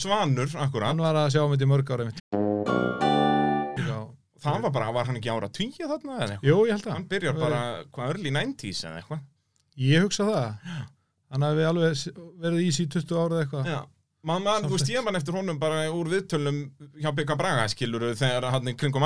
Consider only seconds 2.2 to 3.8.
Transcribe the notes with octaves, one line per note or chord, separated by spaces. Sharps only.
G#2
B1 D5 F5 C#6
D2 G4 D5 F#5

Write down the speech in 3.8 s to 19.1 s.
líka á Það var bara, var hann ekki ára tíu þarna eða eitthvað? Jú, ég held að. Hann byrjar bara, hvað, early 90s eða eitthvað? Ég hugsa það. Hann hafi alveg verið í síð 20 árið eitthvað. Já. Man, man, þú veist, ég man eftir honum bara úr viðtölum hjá Bygga Braga, skiluru, þegar hann í kringum